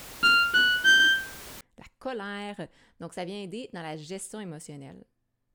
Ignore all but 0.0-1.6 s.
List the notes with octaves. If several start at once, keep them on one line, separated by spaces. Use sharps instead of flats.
F6
F#6
G6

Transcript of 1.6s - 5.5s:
la colère. Donc, ça vient aider dans la gestion émotionnelle.